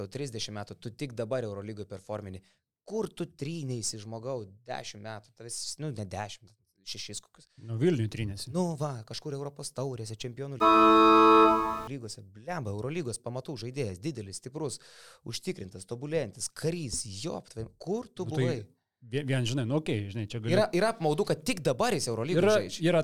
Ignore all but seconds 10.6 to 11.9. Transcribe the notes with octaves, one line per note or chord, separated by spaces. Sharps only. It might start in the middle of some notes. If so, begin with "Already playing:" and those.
A3 E4 A4 D#6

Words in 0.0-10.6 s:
tau 30 metų, tu tik dabar Eurolygoje performini. Kur tu trynėsi žmogau 10 metų, tavis, nu, ne 10, šešis kokius. Nu, Vilniui trynėsi. Nu, va, kažkur Europos taurėse, čempionų